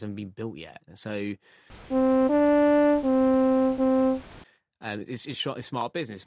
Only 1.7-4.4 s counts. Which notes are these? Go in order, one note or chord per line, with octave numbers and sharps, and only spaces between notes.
C4
D4
C4
C4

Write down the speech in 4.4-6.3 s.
um, it's, it's, it's smart business.